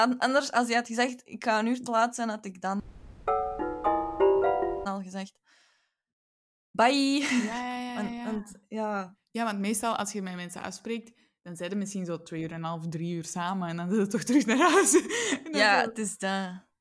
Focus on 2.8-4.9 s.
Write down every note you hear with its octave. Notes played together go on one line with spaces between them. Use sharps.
A4 C#5 F#5 G5 E6
D#4 F4 B4
E4 A#4 D#5 G#5 C6 D#6
F4 G4 C5 D5 A#5 B5
B4 D5 F5 F#5 B5
F4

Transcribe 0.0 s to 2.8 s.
anders, als je had gezegd, ik ga een uur te laat zijn, had ik dan